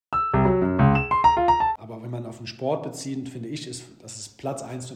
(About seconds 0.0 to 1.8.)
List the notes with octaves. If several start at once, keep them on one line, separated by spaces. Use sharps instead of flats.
E6
C2
F#3
F#2
C#2
E7
C6
A#5
F4
A#5
A5